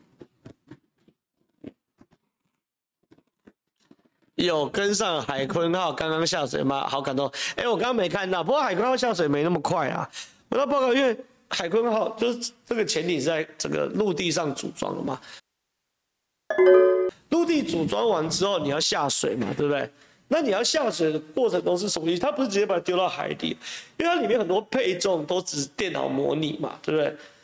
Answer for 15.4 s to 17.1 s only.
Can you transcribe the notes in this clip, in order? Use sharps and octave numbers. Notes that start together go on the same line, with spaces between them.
D#5
F#4
C#5
A4